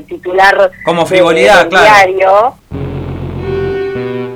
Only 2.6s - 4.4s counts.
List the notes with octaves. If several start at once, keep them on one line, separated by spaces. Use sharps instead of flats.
F1 C#3
F#4 G4
B2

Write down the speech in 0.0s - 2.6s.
titular como frivolidad, claro. Diario,